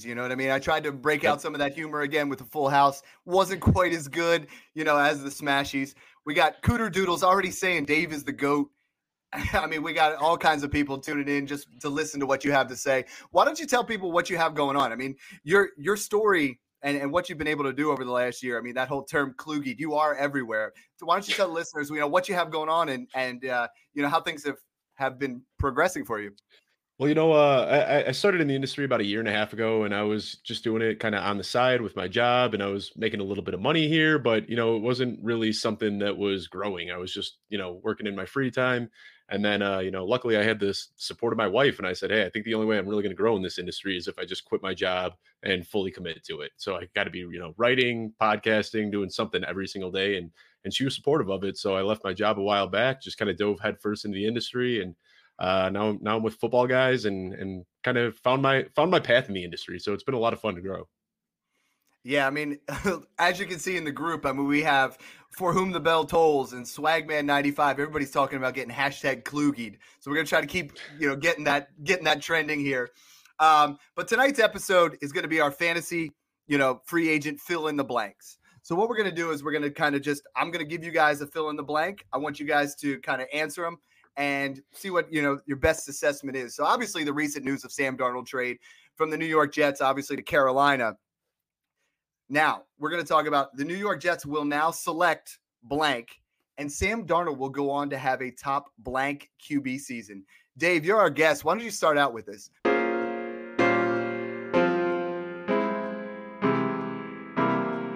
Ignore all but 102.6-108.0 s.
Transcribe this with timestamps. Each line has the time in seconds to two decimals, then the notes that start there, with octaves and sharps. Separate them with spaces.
102.65 A#3 C#4 F4 G#4 C5
103.59 A#2 G3 C#4 F4 C5
104.54 F3 C4 F4
105.48 G#3 C4 E4
106.42 C3 E3 G#3
107.37 C3 E3 G3 A#3 E4